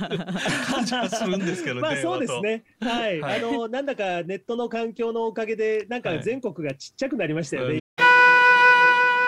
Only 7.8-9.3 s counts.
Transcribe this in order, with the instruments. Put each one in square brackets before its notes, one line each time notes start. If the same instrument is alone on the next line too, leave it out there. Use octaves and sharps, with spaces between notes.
[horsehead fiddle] B4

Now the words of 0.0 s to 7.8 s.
感じがするんですけどね。まあそうですね。はい。はいあの、なんだかネットの環境のおかげで、なんか全国がちっちゃくなりましたよね。